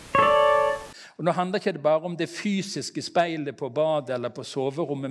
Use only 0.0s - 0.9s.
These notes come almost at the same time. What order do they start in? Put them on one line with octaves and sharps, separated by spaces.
C#5 A4 D5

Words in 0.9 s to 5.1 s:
Og Nå handler ikke det bare om det fysiske speilet på badet eller på soverommet,